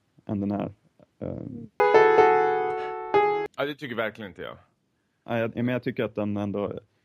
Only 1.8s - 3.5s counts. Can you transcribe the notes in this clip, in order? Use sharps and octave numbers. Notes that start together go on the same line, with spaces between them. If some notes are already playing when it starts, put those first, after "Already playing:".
Already playing: G#4 B4
F#4 A4
F#4 A4
G#4